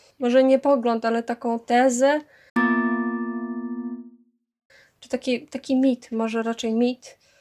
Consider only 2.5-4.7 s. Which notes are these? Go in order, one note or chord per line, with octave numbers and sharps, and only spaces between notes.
A#3 B3 F4 A#5 D6 A6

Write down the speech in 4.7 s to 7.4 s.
czy taki, taki mit, może raczej mit,